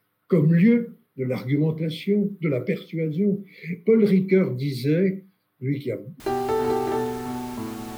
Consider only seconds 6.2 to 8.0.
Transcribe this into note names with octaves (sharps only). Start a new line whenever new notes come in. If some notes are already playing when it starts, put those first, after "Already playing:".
B2 G4
A4
B2
A4
G4
G4
B2 A4
B2
A2